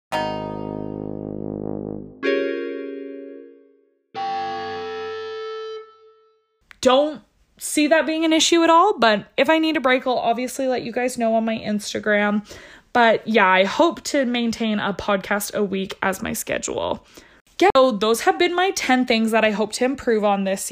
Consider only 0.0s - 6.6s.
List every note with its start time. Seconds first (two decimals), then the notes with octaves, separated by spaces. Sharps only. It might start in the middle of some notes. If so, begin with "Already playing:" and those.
0.12 G#1 D#3 B3 D#4
2.23 C#4 F4 G4 G#4 A#4 C#5
4.16 A4 G5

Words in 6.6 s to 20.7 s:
don't see that being an issue at all. But if I need a break, I'll obviously let you guys know on my Instagram. But yeah, I hope to maintain a podcast a week as my schedule. Yeah, so those have been my 10 things that I hope to improve on this